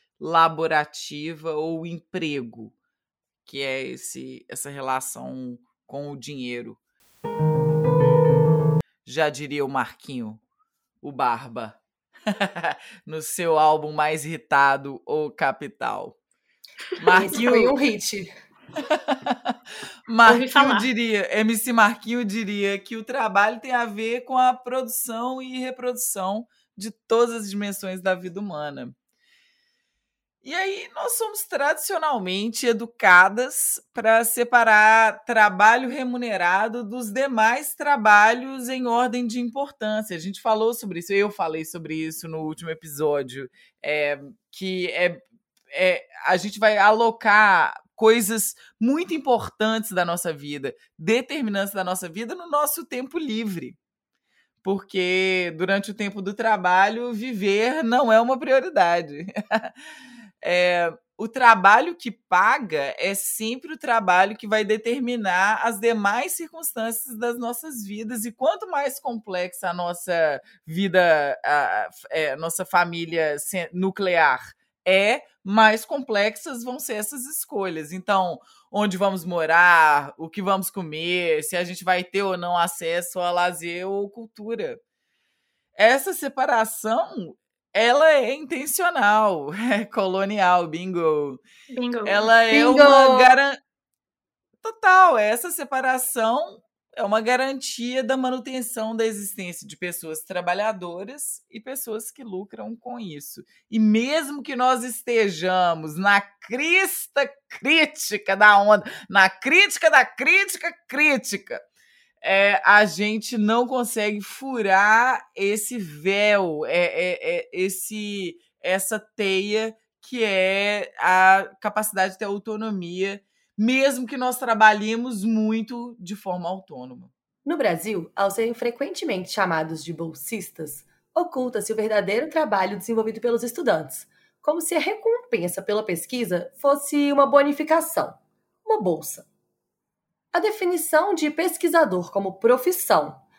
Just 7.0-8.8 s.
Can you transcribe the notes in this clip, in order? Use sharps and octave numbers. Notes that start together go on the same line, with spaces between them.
G#3 A#4
D#3
C3
G#3
C3 B4
C3 A4 A#4
G#3
C3 A4
E3
E3